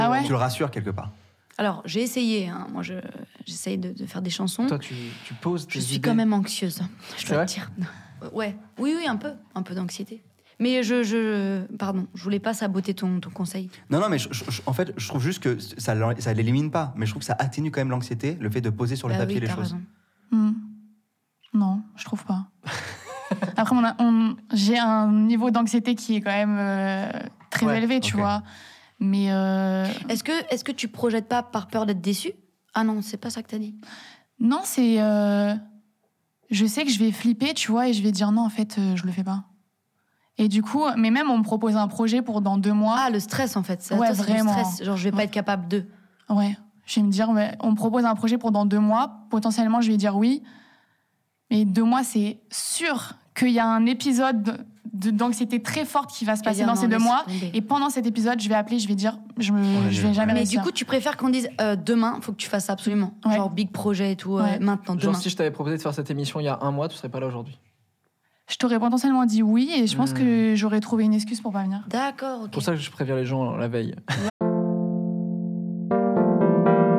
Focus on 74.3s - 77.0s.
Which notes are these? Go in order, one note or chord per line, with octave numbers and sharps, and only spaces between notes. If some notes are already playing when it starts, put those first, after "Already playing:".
F3 A3
G3 A#3
F3 A3
E3 G3
G3 A#3